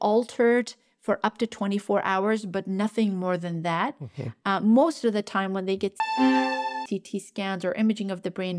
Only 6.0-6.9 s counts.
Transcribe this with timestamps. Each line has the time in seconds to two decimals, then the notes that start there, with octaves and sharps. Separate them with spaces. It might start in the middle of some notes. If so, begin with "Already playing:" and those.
Already playing: A5
6.17 C4 G4